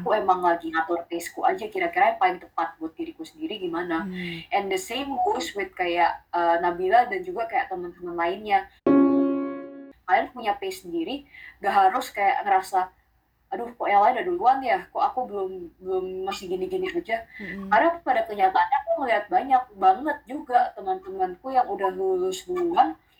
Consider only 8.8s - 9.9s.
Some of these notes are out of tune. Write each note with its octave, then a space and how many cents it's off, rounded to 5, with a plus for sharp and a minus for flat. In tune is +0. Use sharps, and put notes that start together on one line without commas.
C#4 -5 F4 +0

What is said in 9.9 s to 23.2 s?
Kalian punya pace sendiri, gak harus kayak ngerasa, aduh kok yang lain udah duluan ya, kok aku belum belum masih gini-gini aja. Mm-mm. Karena pada kenyataannya aku ngeliat banyak banget juga teman-temanku yang udah lulus duluan,